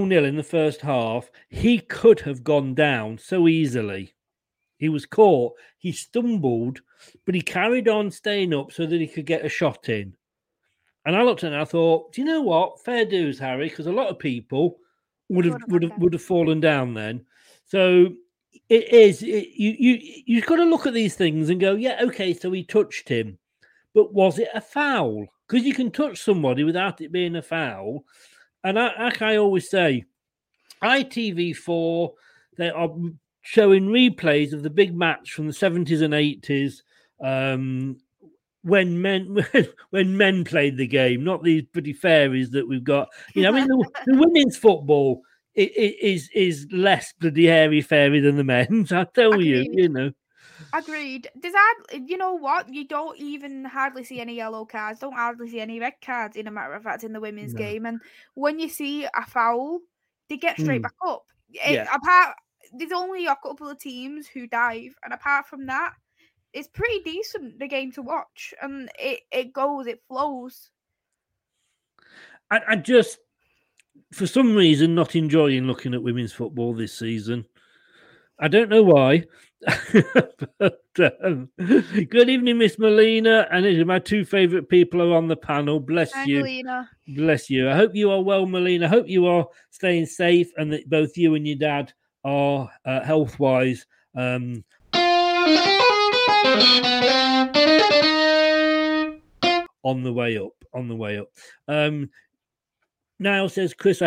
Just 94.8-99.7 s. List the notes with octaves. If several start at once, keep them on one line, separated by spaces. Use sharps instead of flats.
F4
D#4
F4
G4
B4
G#4
B4
G#4
C4
G#3
B3
B3
B3
C4
D4
D#4
G#4
D4
D#4
F4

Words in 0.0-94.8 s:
nil in the first half, he could have gone down so easily. He was caught, he stumbled, but he carried on staying up so that he could get a shot in. And I looked at it and I thought, do you know what? Fair dues, Harry, because a lot of people would have would have would have fallen down then. So it is it, you you you've got to look at these things and go, yeah, okay, so he touched him, but was it a foul? Because you can touch somebody without it being a foul. And I, like I always say, ITV4, they are showing replays of the big match from the 70s and 80s um, when men when, when men played the game, not these pretty fairies that we've got. You know, I mean, the, the women's football is is less bloody hairy fairy than the men's. I tell you, you know. Agreed. Does that you know what? You don't even hardly see any yellow cards, don't hardly see any red cards, in a matter of fact, in the women's No. game. And when you see a foul, they get straight Mm. back up. It- Yeah. Apart there's only a couple of teams who dive, and apart from that, it's pretty decent the game to watch. And it, it goes, it flows. I, I just, for some reason, not enjoying looking at women's football this season. I don't know why. but, um, good evening, Miss Molina, and my two favourite people are on the panel. Bless you, Angelina. bless you. I hope you are well, Molina. I hope you are staying safe, and that both you and your dad are uh, health-wise um,